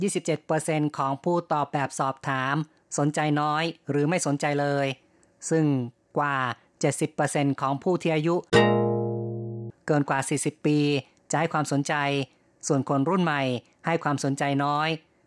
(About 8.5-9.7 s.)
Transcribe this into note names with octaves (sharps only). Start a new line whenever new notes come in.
A#2 G#3 E5 A#5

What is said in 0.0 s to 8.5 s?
27%ของผู้ตอบแบบสอบถาม สนใจน้อยหรือไม่สนใจเลยซึ่งกว่า 70%ของผู้ที่อายุ